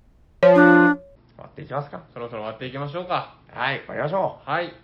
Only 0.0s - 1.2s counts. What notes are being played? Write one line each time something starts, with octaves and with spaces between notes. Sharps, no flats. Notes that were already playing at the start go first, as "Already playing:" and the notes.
F3 C#5
D4